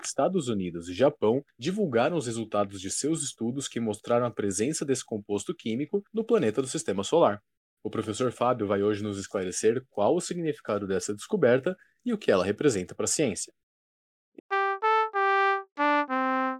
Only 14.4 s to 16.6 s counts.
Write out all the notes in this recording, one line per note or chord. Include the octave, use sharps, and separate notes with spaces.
G4
A4
G4
D4
C4